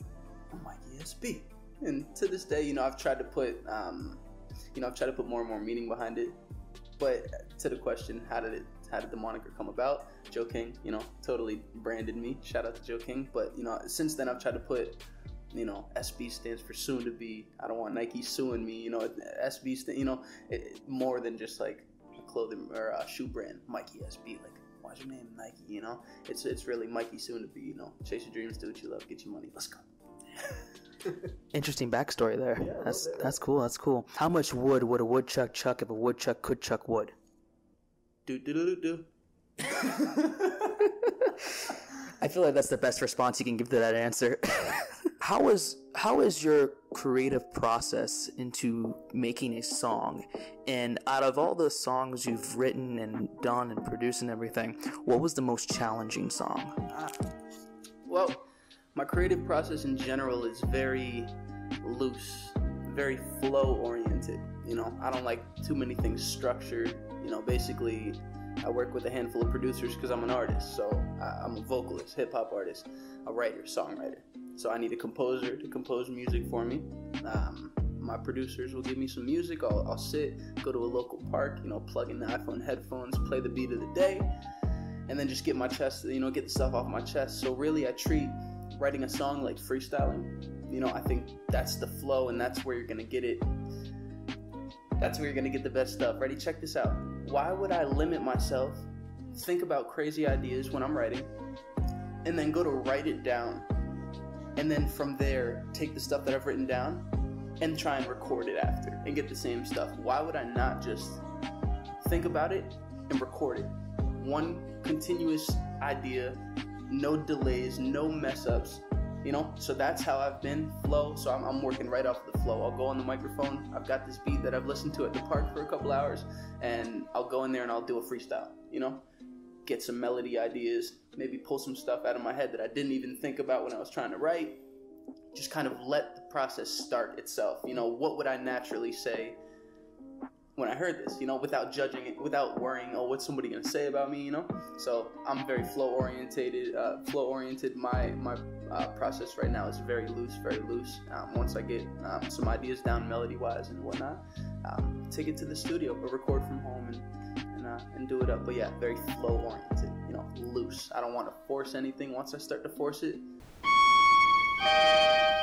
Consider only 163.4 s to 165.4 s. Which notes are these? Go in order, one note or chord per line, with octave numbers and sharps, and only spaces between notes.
C#6
D#5 G5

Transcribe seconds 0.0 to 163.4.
I'm Mikey SB. And to this day, you know, I've tried to put, um, you know, I've tried to put more and more meaning behind it. But to the question, how did it? How did the moniker come about? Joe King, you know, totally branded me. Shout out to Joe King. But you know, since then I've tried to put, you know, SB stands for soon to be. I don't want Nike suing me. You know, SB stand, you know, it, more than just like a clothing or a shoe brand. Mikey SB, like why's your name Nike? You know, it's it's really Mikey soon to be. You know, chase your dreams, do what you love, get your money. Let's go. Interesting backstory there. Yeah, that's that's cool. That's cool. How much wood would a woodchuck chuck if a woodchuck could chuck wood? Do do do do do. I feel like that's the best response you can give to that answer. how is how is your creative process into making a song? And out of all the songs you've written and done and produced and everything, what was the most challenging song? Ah. Well, my creative process in general is very loose, very flow oriented. You know, I don't like too many things structured. You know, basically, I work with a handful of producers because I'm an artist. So I, I'm a vocalist, hip hop artist, a writer, songwriter. So I need a composer to compose music for me. Um, my producers will give me some music. I'll, I'll sit, go to a local park, you know, plug in the iPhone headphones, play the beat of the day, and then just get my chest, you know, get the stuff off my chest. So really, I treat writing a song like freestyling. You know, I think that's the flow, and that's where you're gonna get it. That's where you're gonna get the best stuff. Ready? Check this out. Why would I limit myself? Think about crazy ideas when I'm writing, and then go to write it down, and then from there take the stuff that I've written down and try and record it after and get the same stuff. Why would I not just think about it and record it? One continuous idea no delays, no mess ups. You know, so that's how I've been flow. So I'm, I'm, working right off the flow. I'll go on the microphone. I've got this beat that I've listened to at the park for a couple hours, and I'll go in there and I'll do a freestyle. You know, get some melody ideas, maybe pull some stuff out of my head that I didn't even think about when I was trying to write. Just kind of let the process start itself. You know, what would I naturally say when I heard this, you know, without judging it, without worrying, oh, what's somebody gonna say about me, you know? So I'm very flow orientated. Uh, flow oriented. My my uh, process right now is very loose, very loose. Um, once I get um, some ideas down, melody wise and whatnot, um, take it to the studio or record from home and and, uh, and do it up. But yeah, very flow oriented. You know, loose. I don't want to force anything. Once I start to force it,